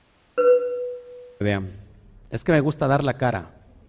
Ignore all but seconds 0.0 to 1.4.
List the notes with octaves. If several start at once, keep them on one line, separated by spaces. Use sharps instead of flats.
B4